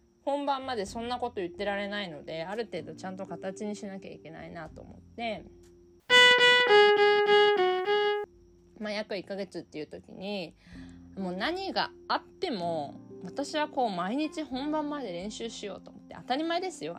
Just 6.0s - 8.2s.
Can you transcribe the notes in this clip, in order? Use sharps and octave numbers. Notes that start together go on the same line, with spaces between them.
B4
B4
G#4
G#4
G#4
F#4
G#4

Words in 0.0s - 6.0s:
本番までそんなこと言ってられないのである程度ちゃんと形にしなきゃいけないなと思って